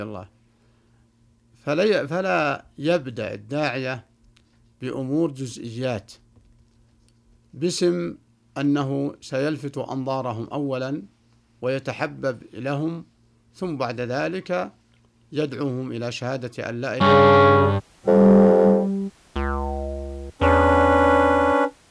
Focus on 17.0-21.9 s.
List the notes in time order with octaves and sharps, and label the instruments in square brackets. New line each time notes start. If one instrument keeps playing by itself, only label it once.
[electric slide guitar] G2 [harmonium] C#3 [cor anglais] C#4
[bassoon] F2 [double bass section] G3
[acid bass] C#2
[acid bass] E2 [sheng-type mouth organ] C#4 D4 B4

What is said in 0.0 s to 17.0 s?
الله. فلا فلا يبدأ الداعية بأمور جزئيات. باسم أنه سيلفت أنظارهم أولا ويتحبب لهم ثم بعد ذلك يدعوهم إلى شهادة أن لا